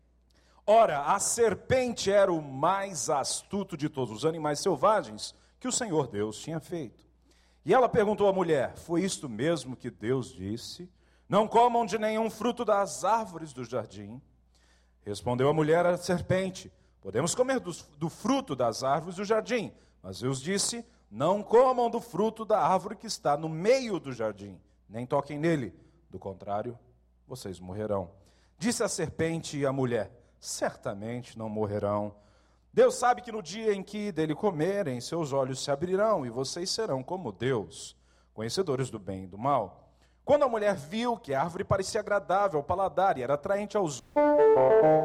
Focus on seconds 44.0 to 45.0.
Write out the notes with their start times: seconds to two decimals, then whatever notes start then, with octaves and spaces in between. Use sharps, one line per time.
44.16 D4
44.38 A4
44.56 C3
44.69 A3
44.82 D#3